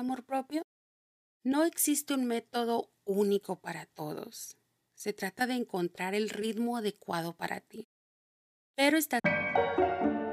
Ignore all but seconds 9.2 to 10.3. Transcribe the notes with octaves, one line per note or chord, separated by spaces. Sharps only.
G1 D5 G6 B6 C#7 D#7
A#4 C#5 F#5
F#4 F5
A3 D4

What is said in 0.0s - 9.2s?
amor propio? No existe un método único para todos. Se trata de encontrar el ritmo adecuado para ti. Pero está